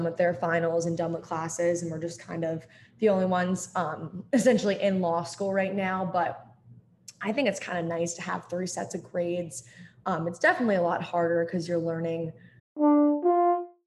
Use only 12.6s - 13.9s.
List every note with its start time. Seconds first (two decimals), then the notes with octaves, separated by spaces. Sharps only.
12.79 D4
13.24 F4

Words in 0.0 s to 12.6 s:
with their finals and done with classes, and we're just kind of the only ones um, essentially in law school right now. But I think it's kind of nice to have three sets of grades. Um, it's definitely a lot harder because you're learning